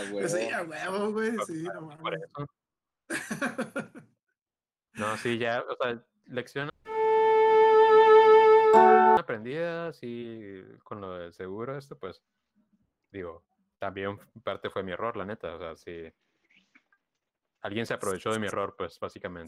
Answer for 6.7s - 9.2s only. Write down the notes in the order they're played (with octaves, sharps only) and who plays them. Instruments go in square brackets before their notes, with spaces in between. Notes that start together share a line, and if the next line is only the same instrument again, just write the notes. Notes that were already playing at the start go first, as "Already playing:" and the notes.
[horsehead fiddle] A4
[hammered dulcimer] A3 F#4